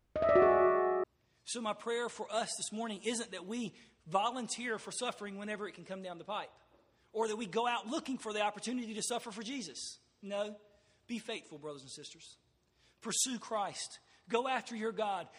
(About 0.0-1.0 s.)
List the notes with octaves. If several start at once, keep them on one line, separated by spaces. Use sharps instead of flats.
D#5
E5
D5
F#4
G#4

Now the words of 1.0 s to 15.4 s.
So, my prayer for us this morning isn't that we volunteer for suffering whenever it can come down the pipe, or that we go out looking for the opportunity to suffer for Jesus. No. Be faithful, brothers and sisters. Pursue Christ. Go after your God.